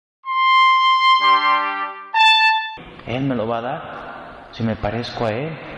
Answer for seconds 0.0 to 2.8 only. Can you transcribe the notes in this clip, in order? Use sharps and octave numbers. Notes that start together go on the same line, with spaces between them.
C6
G3 D4 G4
A5